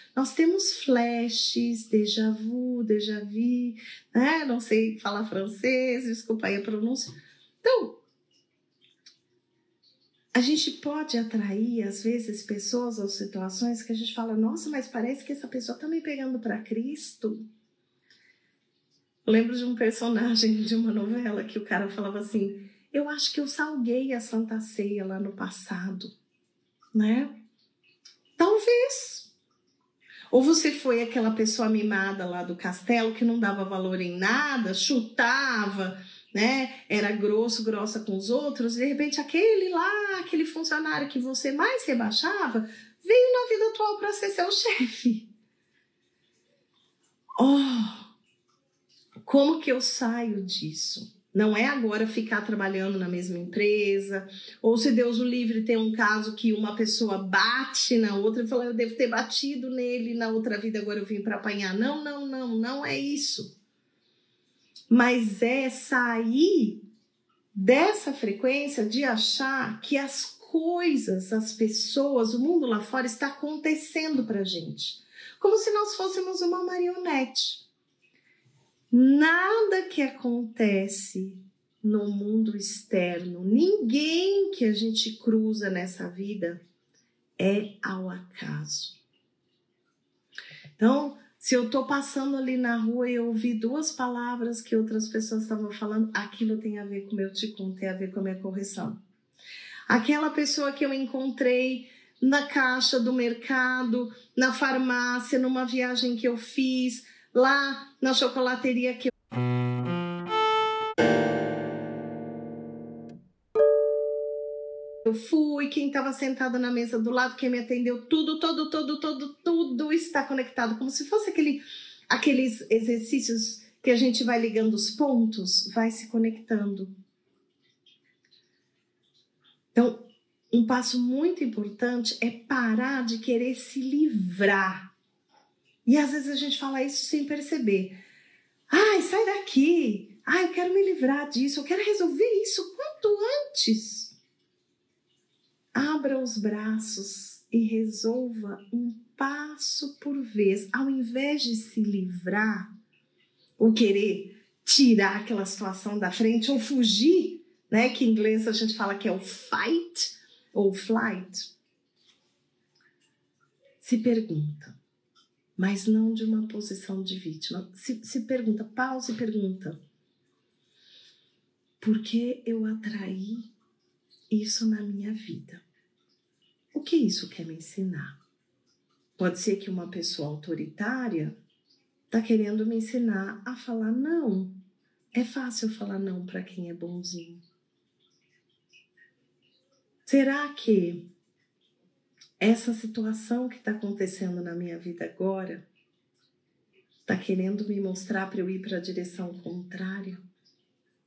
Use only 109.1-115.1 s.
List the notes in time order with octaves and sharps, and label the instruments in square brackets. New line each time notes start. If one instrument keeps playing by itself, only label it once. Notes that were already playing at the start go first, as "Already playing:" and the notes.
[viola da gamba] B2
F3
A4
[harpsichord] A1 D#2 A#2
[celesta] A4 D5